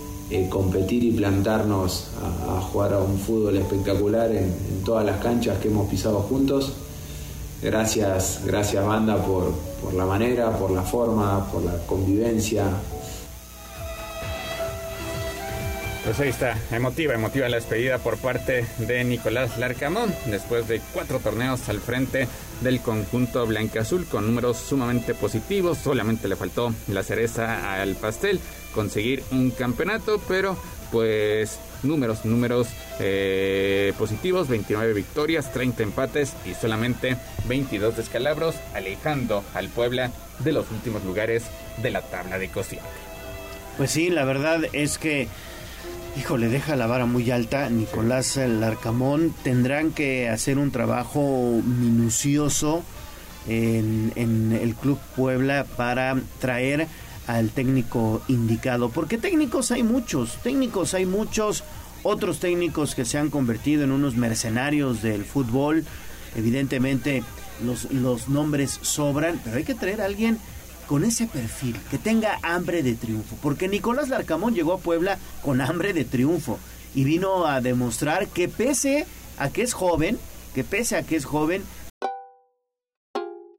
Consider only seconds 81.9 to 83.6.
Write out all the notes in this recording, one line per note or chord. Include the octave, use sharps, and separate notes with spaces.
B4 G5
F4 G4 G#4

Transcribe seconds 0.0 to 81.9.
eh, competir y plantarnos a, jugar a un fútbol espectacular en, en todas las canchas que hemos pisado juntos. Gracias, gracias banda por, por la manera, por la forma, por la convivencia. Pues ahí está, emotiva, emotiva la despedida por parte de Nicolás Larcamón, después de cuatro torneos al frente del conjunto blanca-azul con números sumamente positivos, solamente le faltó la cereza al pastel, conseguir un campeonato, pero pues números, números eh, positivos, 29 victorias, 30 empates y solamente 22 descalabros, alejando al Puebla de los últimos lugares de la tabla de cociente. Pues sí, la verdad es que, híjole, deja la vara muy alta. Nicolás Larcamón tendrán que hacer un trabajo minucioso en, en el Club Puebla para traer al técnico indicado. Porque técnicos hay muchos, técnicos hay muchos, otros técnicos que se han convertido en unos mercenarios del fútbol. Evidentemente los, los nombres sobran, pero hay que traer a alguien con ese perfil, que tenga hambre de triunfo. Porque Nicolás Larcamón llegó a Puebla con hambre de triunfo y vino a demostrar que pese a que es joven, que pese a que es joven,